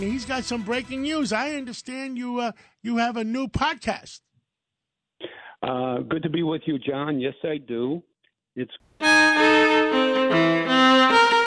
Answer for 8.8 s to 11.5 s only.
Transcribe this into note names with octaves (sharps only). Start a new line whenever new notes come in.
D#4 G#5
D#4 A4
C4
E3
C4
A#4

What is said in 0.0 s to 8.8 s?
he's got some breaking news. I understand you uh, you have a new podcast. Uh, good to be with you, John. Yes, I do. It's